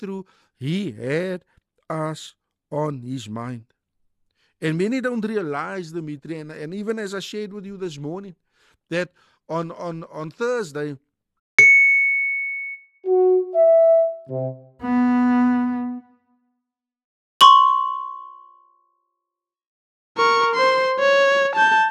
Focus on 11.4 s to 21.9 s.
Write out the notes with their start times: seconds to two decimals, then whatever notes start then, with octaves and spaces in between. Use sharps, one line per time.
11.59 C#7
13.06 F#4
13.55 E5
14.30 C3
14.82 B3
17.41 C6 C#6 F#7
20.18 A#4 C#6
20.55 C5 C6
21.00 C#5
21.56 A5 G6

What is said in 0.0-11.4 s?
through, he had us on his mind. And many don't realize, Dimitri, and, and even as I shared with you this morning, that on, on, on Thursday,